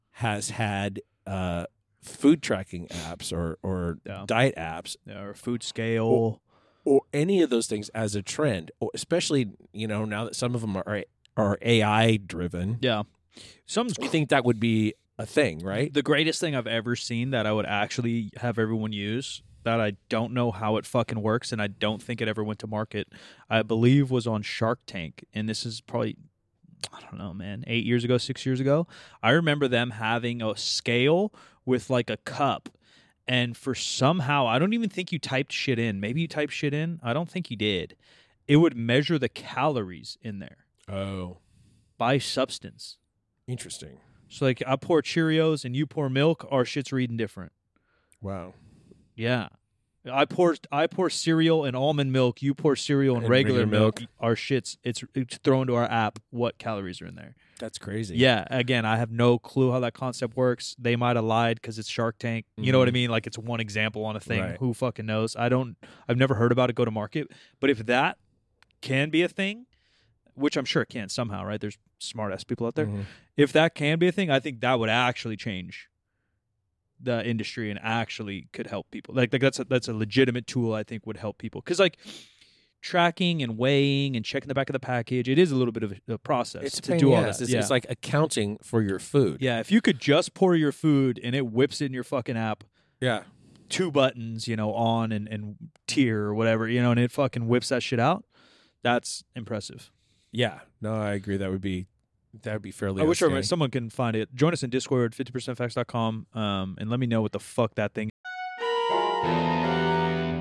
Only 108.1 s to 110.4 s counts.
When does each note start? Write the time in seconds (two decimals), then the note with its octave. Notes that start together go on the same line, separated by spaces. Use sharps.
108.25 F#5
108.58 A#4 A#5 B5
108.89 F#3 G#3 F4
109.24 E2 D3 F3 F#3 A5
109.63 F#3 G4 F5 F#5